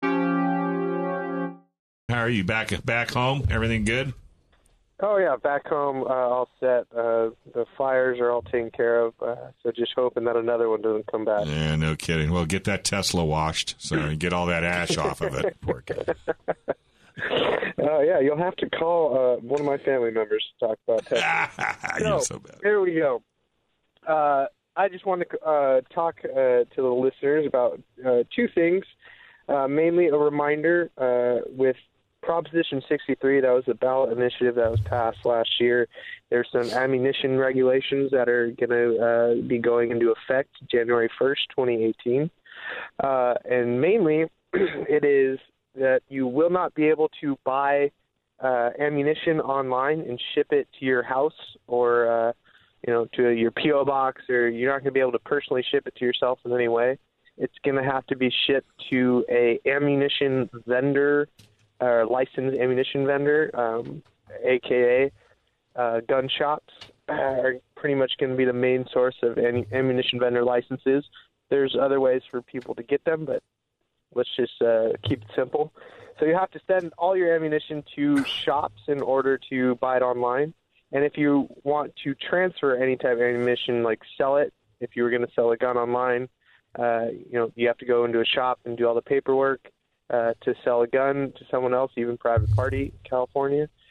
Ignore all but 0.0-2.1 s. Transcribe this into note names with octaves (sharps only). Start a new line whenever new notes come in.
F3 C#4 G4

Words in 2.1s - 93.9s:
How are you back back home? Everything good? Oh yeah, back home, uh, all set. Uh, the fires are all taken care of. Uh, so just hoping that another one doesn't come back. Yeah, no kidding. Well, get that Tesla washed so you get all that ash off of it. Poor guy. Uh, yeah, you'll have to call uh, one of my family members to talk about. You're so bad. Here we go. Uh, I just want to uh, talk uh, to the listeners about uh, two things. Uh, mainly a reminder uh, with Proposition 63, that was the ballot initiative that was passed last year. There's some ammunition regulations that are going to uh, be going into effect January 1st, 2018. Uh, and mainly, it is that you will not be able to buy uh, ammunition online and ship it to your house or uh, you know to your PO box, or you're not going to be able to personally ship it to yourself in any way. It's going to have to be shipped to a ammunition vendor or licensed ammunition vendor, um, aka uh, gun shops, are pretty much going to be the main source of any ammunition vendor licenses. There's other ways for people to get them, but let's just uh, keep it simple. So you have to send all your ammunition to shops in order to buy it online. And if you want to transfer any type of ammunition, like sell it, if you were going to sell a gun online, uh, you know you have to go into a shop and do all the paperwork uh, to sell a gun to someone else, even private party, California.